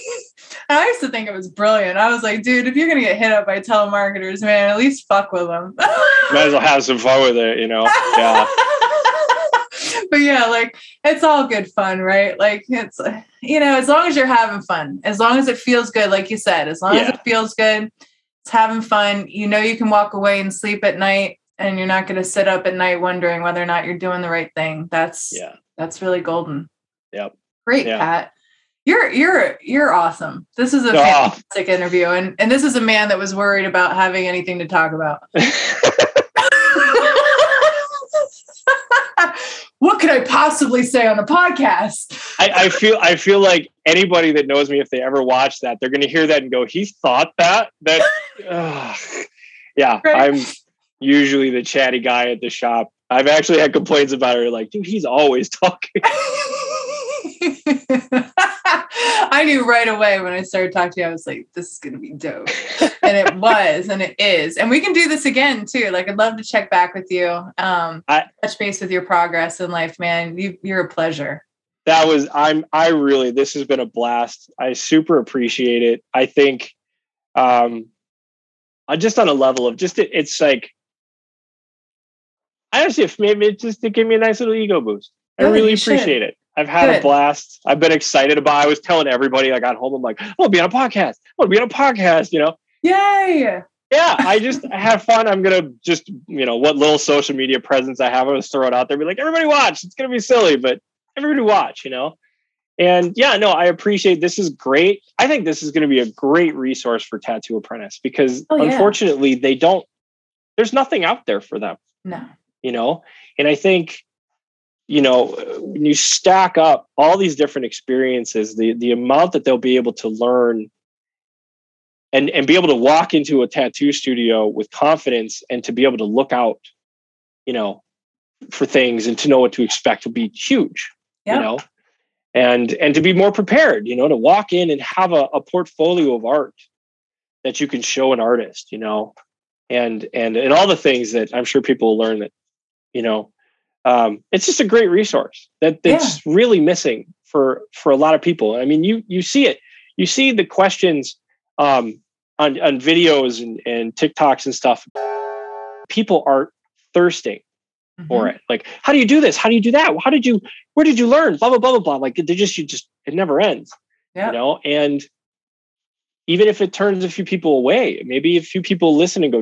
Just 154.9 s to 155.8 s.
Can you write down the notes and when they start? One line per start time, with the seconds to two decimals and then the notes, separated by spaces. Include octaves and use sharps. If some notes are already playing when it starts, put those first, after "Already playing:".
154.95 G#4 C#5 E5 F#5 G5 A5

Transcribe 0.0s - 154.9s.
i used to think it was brilliant i was like dude if you're gonna get hit up by telemarketers man at least fuck with them might as well have some fun with it you know yeah but yeah, like it's all good fun, right? Like it's you know, as long as you're having fun, as long as it feels good, like you said, as long as it feels good, it's having fun. You know, you can walk away and sleep at night, and you're not going to sit up at night wondering whether or not you're doing the right thing. That's yeah that's really golden. Yep. Great, Yeah. Pat. You're you're you're awesome. This is a Ah. fantastic interview, and and this is a man that was worried about having anything to talk about. what could I possibly say on a podcast? I, I feel I feel like anybody that knows me, if they ever watch that, they're going to hear that and go, "He thought that." That, Ugh. yeah, Right. I'm usually the chatty guy at the shop. I've actually had complaints about her, like, dude, he's always talking. I knew right away when I started talking to you, I was like, this is going to be dope. And it was, and it is. And we can do this again too. Like, I'd love to check back with you, um, I- touch base with your progress in life, man. You, you're a pleasure. that was I'm I really this has been a blast. I super appreciate it. I think um I just on a level of just it, it's like I honestly if maybe it just to give me a nice little ego boost. I Good, really you should. appreciate it. I've had a blast. I've been excited about I was telling everybody I got home, I'm like, I want to be on a podcast. I want to be on a podcast, you know. Yay. Yeah, I just have fun. I'm gonna just, you know, what little social media presence I have, I was throw it out there, be like, everybody watch. It's gonna be silly, but everybody watch, you know. And yeah, no, I appreciate this is great. I think this is going to be a great resource for Tattoo Apprentice because Oh, yeah. unfortunately they don't there's nothing out there for them, No. you know? And I think you know, when you stack up all these different experiences, the the amount that they'll be able to learn and and be able to walk into a tattoo studio with confidence and to be able to look out, you know, for things and to know what to expect will be huge Yep. you know and and to be more prepared you know to walk in and have a, a portfolio of art that you can show an artist you know and and and all the things that I'm sure people will learn that you know um, it's just a great resource that that's yeah. really missing for for a lot of people. I mean, you you see it, you see the questions um, on on videos and, and TikToks and stuff.